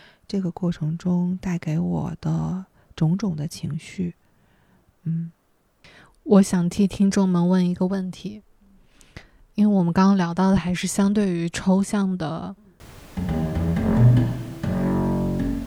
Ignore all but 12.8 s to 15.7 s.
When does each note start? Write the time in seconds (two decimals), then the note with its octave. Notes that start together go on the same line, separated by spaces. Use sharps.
13.17 F2
13.29 D#2
13.55 E2
13.76 F1
13.96 B2
14.17 E4
14.63 F#1
15.39 C#4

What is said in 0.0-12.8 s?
这个过程中带给我的种种的情绪。嗯，我想替听众们问一个问题。因为我们刚刚聊到的还是相对于抽象的